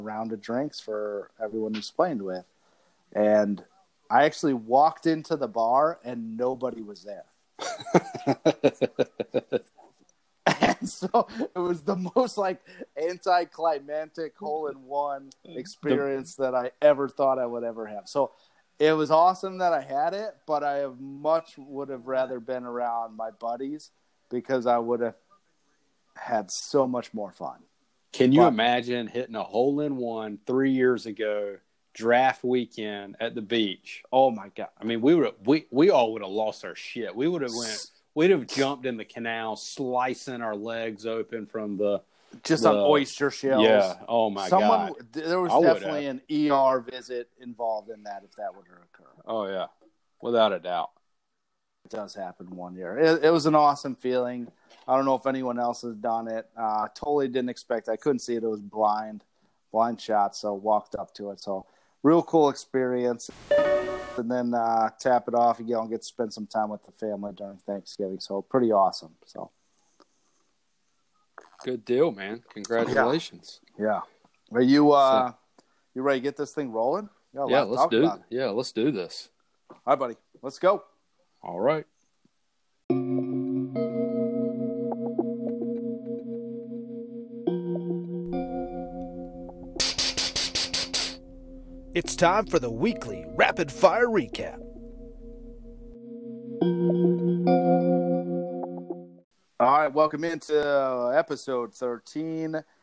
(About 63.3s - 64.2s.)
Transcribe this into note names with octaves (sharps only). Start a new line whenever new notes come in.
D5
D#4
F#4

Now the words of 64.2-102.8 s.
And then uh, tap it off. You go and get to spend some time with the family during Thanksgiving. So pretty awesome. So Good deal, man. Congratulations. yeah. Are you uh, you ready to get this thing rolling? A Yeah, let's do. Yeah, let's do this. All right, buddy. Let's go. All right. It's time for the weekly rapid fire recap. All right, welcome into uh, episode 13,